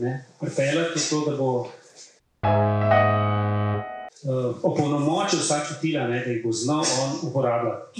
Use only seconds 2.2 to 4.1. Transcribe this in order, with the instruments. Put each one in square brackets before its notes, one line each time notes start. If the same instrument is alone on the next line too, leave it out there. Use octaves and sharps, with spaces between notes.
[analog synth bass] G#2 [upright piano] E5 G#5
[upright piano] E5
D#5 F#5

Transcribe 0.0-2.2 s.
pripeljati, da bo uh,